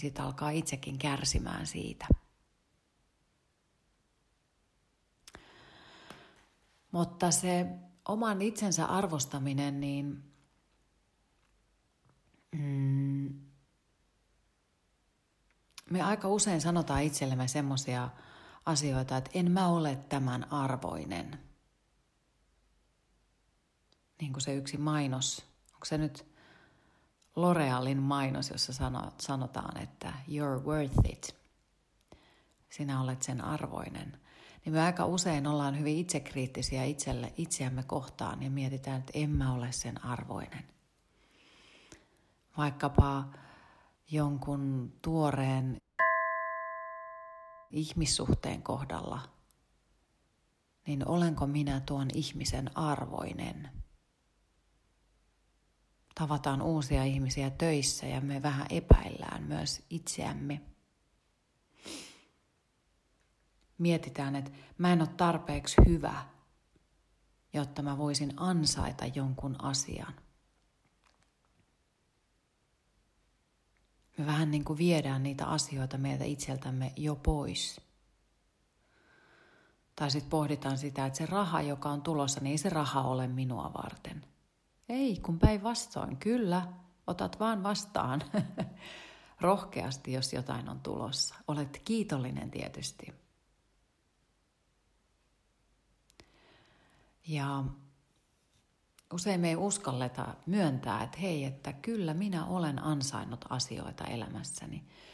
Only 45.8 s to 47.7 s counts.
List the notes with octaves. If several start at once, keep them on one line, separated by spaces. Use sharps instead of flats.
E5 C6 G#6 A6 B6